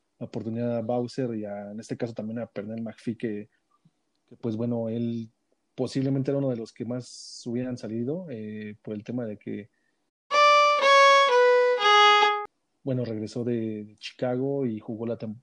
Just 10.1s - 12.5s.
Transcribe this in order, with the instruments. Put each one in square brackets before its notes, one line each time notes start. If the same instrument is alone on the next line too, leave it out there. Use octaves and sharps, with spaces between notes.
[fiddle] D5
C#5
B4
G#4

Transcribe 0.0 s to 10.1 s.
la oportunidad a Bowser y a, en este caso también a Pernell McPhee que que pues bueno, él posiblemente era uno de los que más hubieran salido eh, por el tema de que,